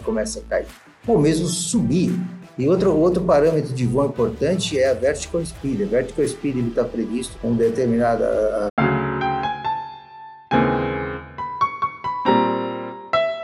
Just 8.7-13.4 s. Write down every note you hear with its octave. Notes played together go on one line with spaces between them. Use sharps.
D2 C#3 F#3 F5
G5
G#5
A5
D#2 C#3 E3 G#3 C4 G#5
B5
C#6
C#6
B5
A#2 G3 C4 A#5
E5